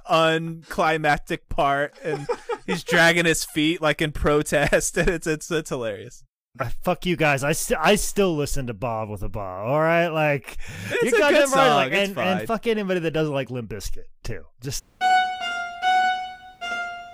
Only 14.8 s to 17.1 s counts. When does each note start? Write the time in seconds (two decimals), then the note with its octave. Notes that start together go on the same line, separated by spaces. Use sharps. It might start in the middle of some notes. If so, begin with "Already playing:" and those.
15.01 F#5
15.41 F5
15.82 F#5
16.62 F5